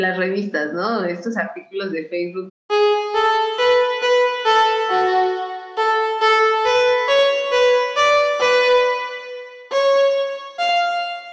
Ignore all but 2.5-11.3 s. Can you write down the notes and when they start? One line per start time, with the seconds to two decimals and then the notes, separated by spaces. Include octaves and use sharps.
2.70 G#4
3.14 A4
3.58 B4
4.02 B4
4.45 A4
4.90 F#4
5.77 A4
6.21 A4
6.65 B4
7.08 C#5
7.52 B4
7.96 D5
8.40 B4
9.72 C#5
10.59 F5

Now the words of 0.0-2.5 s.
las revistas, ¿no? Estos artículos de Facebook